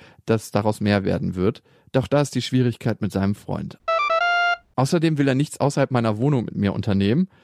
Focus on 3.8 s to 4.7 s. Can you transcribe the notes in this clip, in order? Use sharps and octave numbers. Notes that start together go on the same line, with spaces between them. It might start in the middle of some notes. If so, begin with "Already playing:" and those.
E5
D6
E5
F5